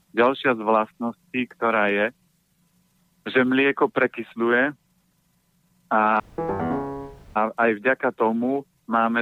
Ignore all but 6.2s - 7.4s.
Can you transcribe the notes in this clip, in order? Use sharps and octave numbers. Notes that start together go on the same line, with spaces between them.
E3
G2
E2
C#3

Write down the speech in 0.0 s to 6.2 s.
Ďalšia z vlastností, ktorá je, že mlieko prekysluje a